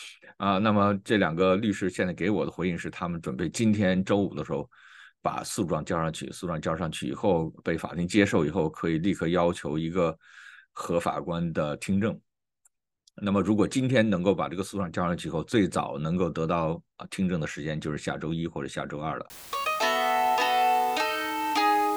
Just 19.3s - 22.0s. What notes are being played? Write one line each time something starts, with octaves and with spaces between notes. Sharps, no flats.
C#5
D#5
B3 F#4 A4 E5
B3 F#4 A4
D#4 A4
D#4 G#4